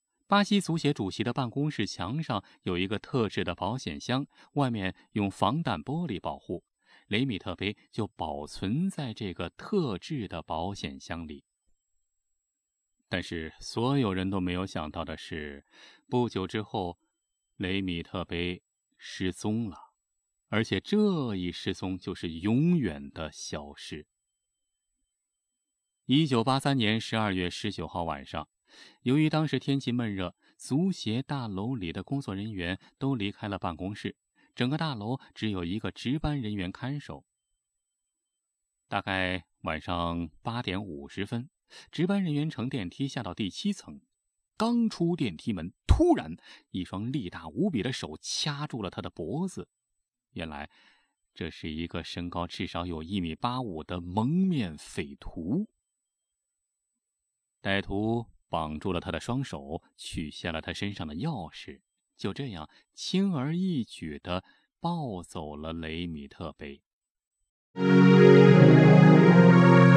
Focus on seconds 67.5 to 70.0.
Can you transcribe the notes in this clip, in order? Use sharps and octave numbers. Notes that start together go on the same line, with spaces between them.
C#3 F#3 A#4
G#4
C3 D#3 F#3
G#4
C3 F3 A#4
C#5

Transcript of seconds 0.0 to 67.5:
巴西足协主席的办公室墙上有一个特制的保险箱，外面用防弹玻璃保护。雷米特杯就保存在这个特制的保险箱里。但是所有人都没有想到的是，不久之后，雷米特杯失踪了，而且这一失踪就是永远的消失。一九八三年十二月十九号晚上。由于当时天气闷热，足协大楼里的工作人员都离开了办公室，整个大楼只有一个值班人员看守。大概晚上八点五十分，值班人员乘电梯下到第七层，刚出电梯门，突然一双力大无比的手掐住了他的脖子。原来，这是一个身高至少有一米八五的蒙面匪徒。歹徒。绑住了他的双手，取下了他身上的钥匙，就这样轻而易举的抱走了雷米特杯。